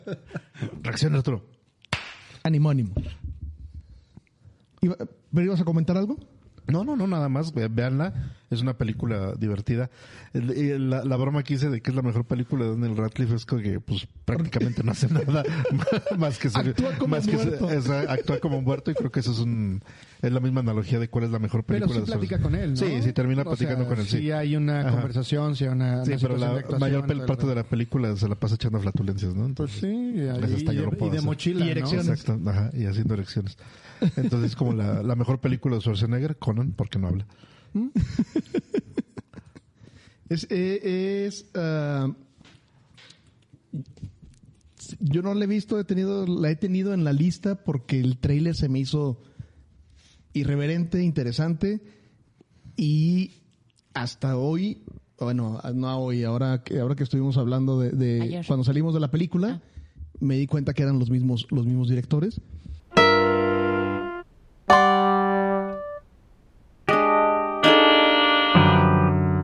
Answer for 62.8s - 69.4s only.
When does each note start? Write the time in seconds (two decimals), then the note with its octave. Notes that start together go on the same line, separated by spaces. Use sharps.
62.97 G2 F4 A#4 E5
64.70 G3 D5 F#5 C6
66.89 G#3 D4 G4 D#5
67.64 A#3 D4 D#4 G#4 A4
68.55 F#2 D3 F3 G4 B4